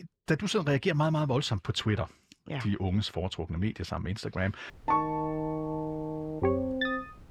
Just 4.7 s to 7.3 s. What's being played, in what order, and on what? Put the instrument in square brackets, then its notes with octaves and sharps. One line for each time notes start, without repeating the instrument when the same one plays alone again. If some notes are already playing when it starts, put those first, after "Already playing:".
[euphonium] D#3 [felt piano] A5 C#6
[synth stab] F#2 G4 C#5 [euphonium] C4
[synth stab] D#6 A6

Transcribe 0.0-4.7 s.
da du sådan reagerer meget, meget voldsomt på Twitter, Ja. de unges foretrukne medier sammen med Instagram,